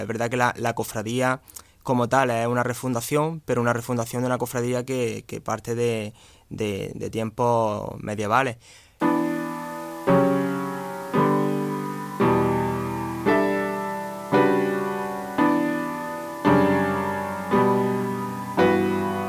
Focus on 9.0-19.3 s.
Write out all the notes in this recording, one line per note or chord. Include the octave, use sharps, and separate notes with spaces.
E3 B3 D4
C#3 F#3 C#4 G4
D3 G3 B3
E2 B2 G3
G3 D4 A4 E5
C#3 G3 D4 F#4 B4
E3 B3 D4
F#2 C#3 G3 D4
B2 G3 B3
G2 E3 B3 F#4 B4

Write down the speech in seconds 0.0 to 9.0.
Es verdad que la, cofradía como tal es una refundación, pero una refundación de una cofradía que, parte de, de, de tiempos medievales.